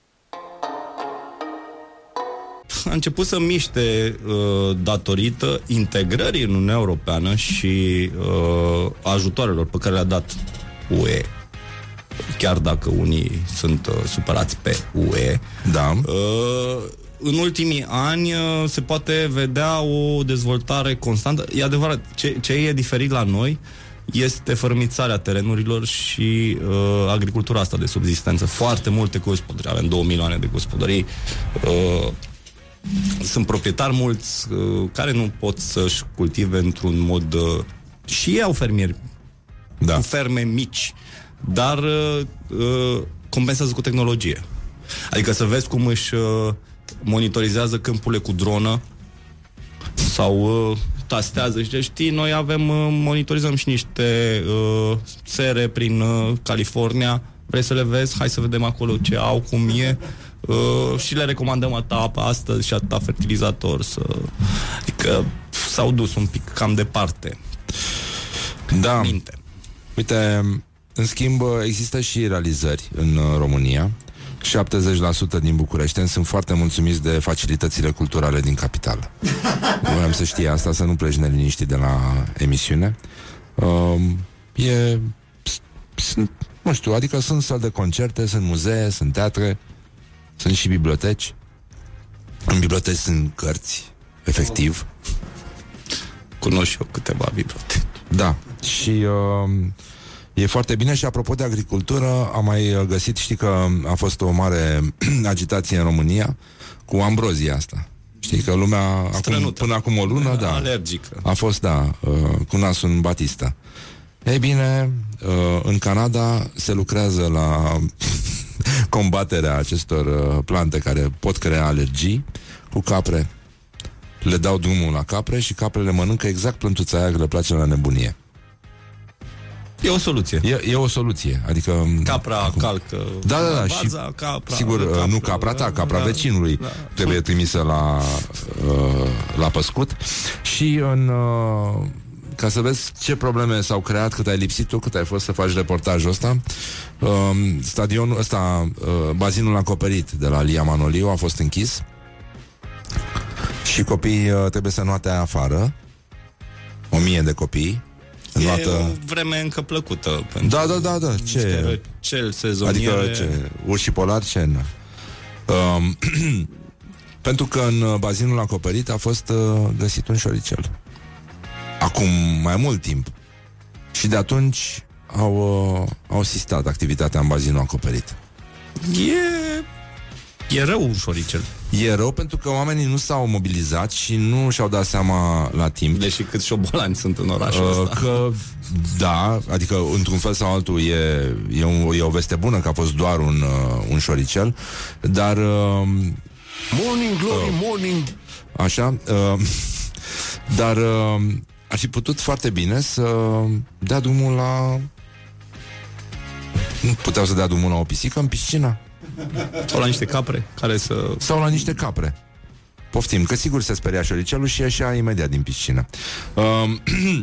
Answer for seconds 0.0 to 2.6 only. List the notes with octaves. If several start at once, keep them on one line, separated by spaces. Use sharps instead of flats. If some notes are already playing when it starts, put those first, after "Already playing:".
F3
C#3 D4 D#4
C#3 E4 F4
D#4 A#4 D#5
F#4 B4